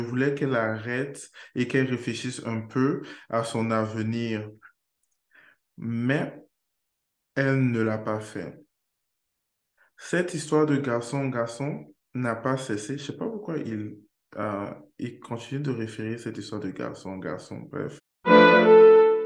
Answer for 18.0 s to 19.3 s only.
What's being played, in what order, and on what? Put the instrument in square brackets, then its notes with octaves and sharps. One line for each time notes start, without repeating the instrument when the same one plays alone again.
[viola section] F3 A3 D4 B4
A4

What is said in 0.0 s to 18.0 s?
voulais qu'elle arrête et qu'elle réfléchisse un peu à son avenir. Mais elle ne l'a pas fait. Cette histoire de garçon-garçon n'a pas cessé. Je sais pas pourquoi il, euh, il continue de référer cette histoire de garçon-garçon. Bref.